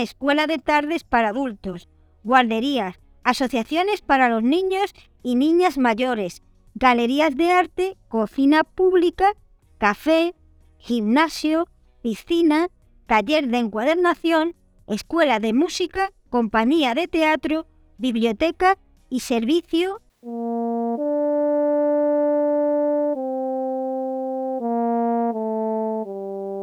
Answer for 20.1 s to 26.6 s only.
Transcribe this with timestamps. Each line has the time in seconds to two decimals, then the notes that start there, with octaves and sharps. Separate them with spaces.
20.25 A#3
20.98 D4
23.16 C4
24.61 A#3
25.33 A3
26.06 G3